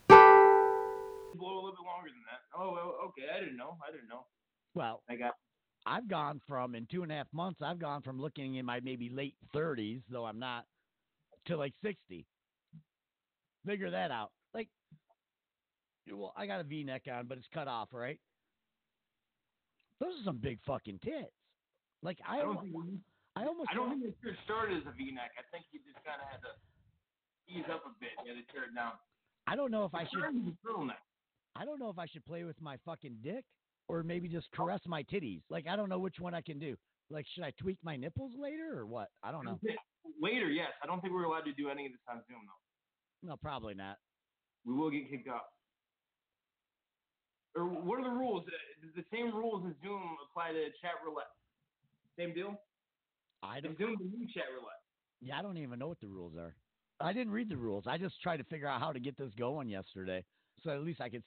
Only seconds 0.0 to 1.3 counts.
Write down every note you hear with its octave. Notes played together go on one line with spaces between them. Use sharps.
G4 A4 B4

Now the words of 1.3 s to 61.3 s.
blow a little bit longer than that. Oh, well, okay. I didn't know. I didn't know. Well, I got. I've gone from in two and a half months. I've gone from looking in my maybe late thirties, though I'm not, to like sixty. Figure that out. Like, well, I got a V-neck on, but it's cut off, right? Those are some big fucking tits. Like I, I don't almost, think. I almost, I don't think it started as a V-neck. I think you just kind of had to ease up a bit. You had to tear it down. I don't know if I should. started as a turtleneck. I don't know if I should play with my fucking dick or maybe just caress my titties. Like I don't know which one I can do. Like should I tweak my nipples later or what? I don't know. Later, yes. I don't think we're allowed to do any of this on Zoom though. No, probably not. We will get kicked off. Or what are the rules? The same rules as Zoom apply to chat roulette. Same deal. I don't. Zoom's a new chat roulette. Yeah, I don't even know what the rules are. I didn't read the rules. I just tried to figure out how to get this going yesterday, so at least I could